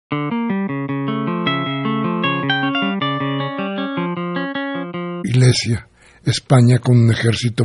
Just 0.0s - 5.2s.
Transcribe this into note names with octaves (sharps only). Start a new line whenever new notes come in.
D3
A#3
G3
C#3
C#3
A3
F3
C#3 E5
C#3
A3
F3
C#3 C#5
C#3
G5
C#4
F5
G3
C#3 D5
C#3
C#4
G3
C#4
F3
F3
C#4
C#4
F3
F3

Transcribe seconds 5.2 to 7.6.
iglesia, España con un ejército